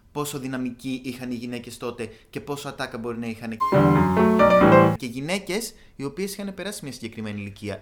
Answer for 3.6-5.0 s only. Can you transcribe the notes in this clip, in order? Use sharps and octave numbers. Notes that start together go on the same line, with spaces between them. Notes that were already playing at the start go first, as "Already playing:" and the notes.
Already playing: C6
E2 D3 G3
F#2
F#3 A3
B1 D5
D5
A2 E3 G3
C5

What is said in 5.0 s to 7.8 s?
Και γυναίκες οι οποίες είχαν περάσει μια συγκεκριμένη ηλικία.